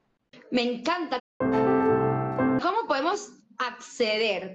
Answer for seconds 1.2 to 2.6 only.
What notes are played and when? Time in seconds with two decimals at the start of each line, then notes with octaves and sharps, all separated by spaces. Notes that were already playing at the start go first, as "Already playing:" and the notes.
1.40 C2 C3 A3 C5
1.53 A4
1.67 G4
1.80 A4
1.89 C2 C3 A3
2.38 C3 A3 C5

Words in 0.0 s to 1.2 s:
Me encanta.